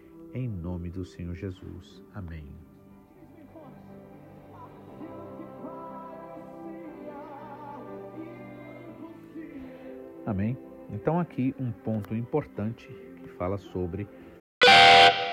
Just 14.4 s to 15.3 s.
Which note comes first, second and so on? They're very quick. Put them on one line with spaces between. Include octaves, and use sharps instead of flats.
B4 G5 F5